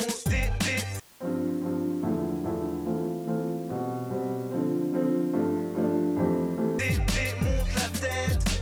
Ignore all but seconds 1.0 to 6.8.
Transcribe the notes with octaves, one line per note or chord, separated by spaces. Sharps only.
G2 F3 C4
G2 F3 C4
E2 D3 F3 A3 E4
E2 D3 F3 A3 E4
E3 A3 C4 F4
E3 A3 C4 F4
B2 G3 C4
B2 G3 C4
D3 F3 C4
D3 F3 C4
G2 F3 A3 D4
G2 F3 A3 D4
F2 E3 A3 C4 G4
E3 A3 C4 G4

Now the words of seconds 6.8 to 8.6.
la tête.